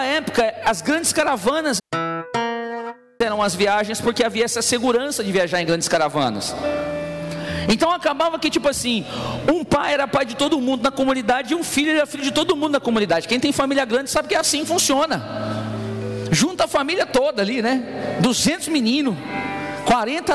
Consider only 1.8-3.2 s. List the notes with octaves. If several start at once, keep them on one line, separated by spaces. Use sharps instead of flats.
E3
A#3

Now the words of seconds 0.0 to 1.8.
época, as grandes caravanas